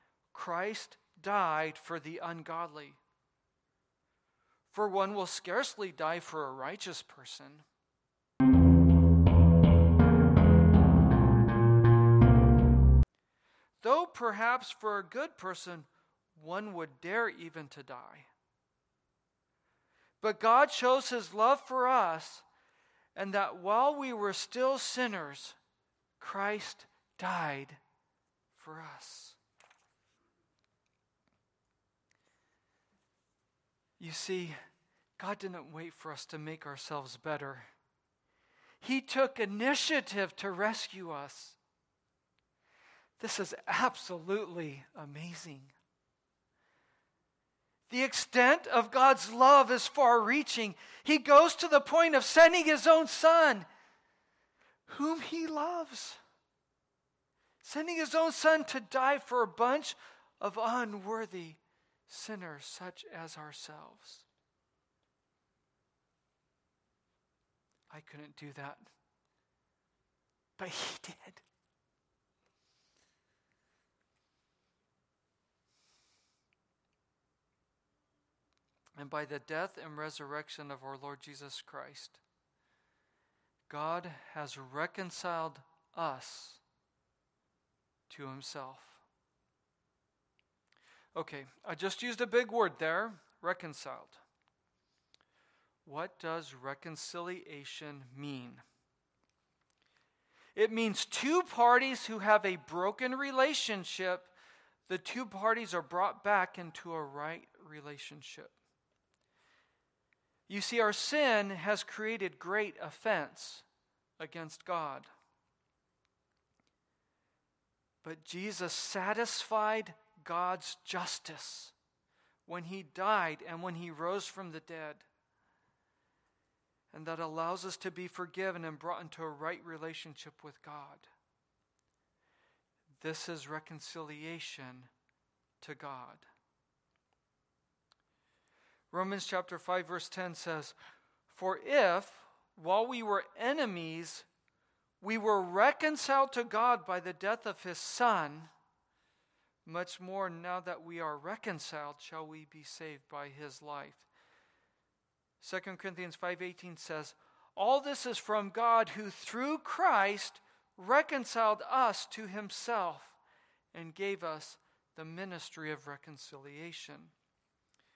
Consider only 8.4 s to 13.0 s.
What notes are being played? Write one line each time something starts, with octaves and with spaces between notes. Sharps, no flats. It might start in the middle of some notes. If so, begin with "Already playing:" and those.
Already playing: C#3 C4
E2
E2
E2
E2
C#3 A#3
E2 G#3
C2
A#2
A#2
A#2
C2 A#3
C2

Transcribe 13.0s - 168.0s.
though perhaps for a good person one would dare even to die. But God shows his love for us, and that while we were still sinners, Christ died for us. You see, God didn't wait for us to make ourselves better. He took initiative to rescue us. This is absolutely amazing. The extent of God's love is far reaching. He goes to the point of sending his own son, whom he loves, sending his own son to die for a bunch of unworthy sinners such as ourselves. I couldn't do that. But he did. And by the death and resurrection of our Lord Jesus Christ, God has reconciled us to himself. Okay, I just used a big word there reconciled. What does reconciliation mean? It means two parties who have a broken relationship, the two parties are brought back into a right relationship. You see, our sin has created great offense against God. But Jesus satisfied God's justice when he died and when he rose from the dead and that allows us to be forgiven and brought into a right relationship with God. This is reconciliation to God. Romans chapter 5 verse 10 says, "For if while we were enemies we were reconciled to God by the death of his son, much more now that we are reconciled shall we be saved by his life. 2 Corinthians 5:18 says, "All this is from God who through Christ reconciled us to himself and gave us the ministry of reconciliation."